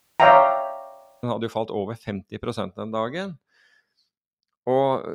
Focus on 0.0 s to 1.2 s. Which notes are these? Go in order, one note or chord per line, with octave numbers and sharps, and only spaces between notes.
C#5 D5 E5 F5 G5 A#5